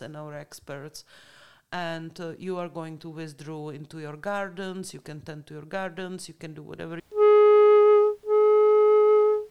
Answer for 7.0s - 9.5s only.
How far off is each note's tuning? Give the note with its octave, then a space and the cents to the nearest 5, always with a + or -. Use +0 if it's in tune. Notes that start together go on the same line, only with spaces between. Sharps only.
G#4 +15
G#4 +35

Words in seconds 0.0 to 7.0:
and our experts and uh, you are going to withdraw into your gardens. You can tend to your gardens. You can do whatever